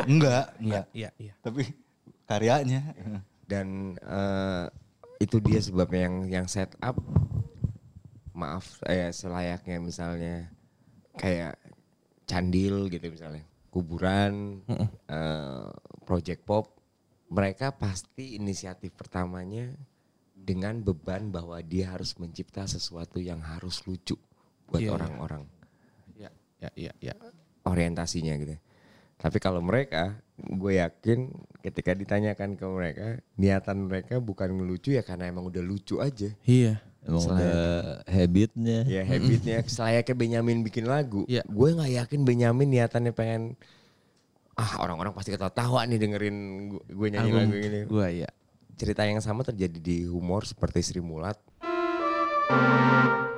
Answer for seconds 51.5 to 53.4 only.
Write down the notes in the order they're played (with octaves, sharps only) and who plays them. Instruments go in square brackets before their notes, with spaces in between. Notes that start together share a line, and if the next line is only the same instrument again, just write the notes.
[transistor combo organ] E4 [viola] F4
[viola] D5
[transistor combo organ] C3 A3 B3 [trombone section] C4 G4 A#4